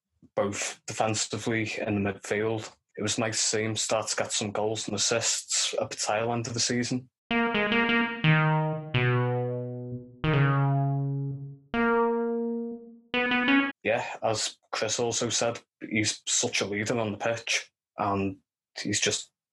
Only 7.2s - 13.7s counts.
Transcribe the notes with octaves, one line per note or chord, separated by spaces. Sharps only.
A#3
G#3
A#3
A#3
D#3
B2
D#3
C#3
A#3
B3
B3
C#4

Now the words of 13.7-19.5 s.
Yeah, as Chris also said, he's such a leader on the pitch and he's just